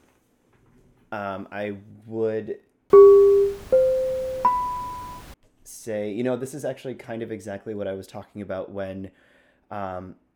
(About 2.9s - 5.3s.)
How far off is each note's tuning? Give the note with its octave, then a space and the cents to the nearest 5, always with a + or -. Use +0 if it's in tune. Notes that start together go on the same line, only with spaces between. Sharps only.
G4 +30
C5 -10
B5 +5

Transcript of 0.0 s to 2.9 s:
um, I would